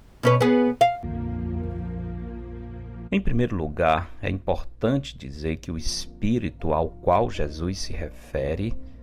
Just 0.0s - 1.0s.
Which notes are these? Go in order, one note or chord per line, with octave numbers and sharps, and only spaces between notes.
B2 C#4 B4
B3 G#4
F5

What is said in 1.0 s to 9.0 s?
Em primeiro lugar, é importante dizer que o Espírito ao qual Jesus se refere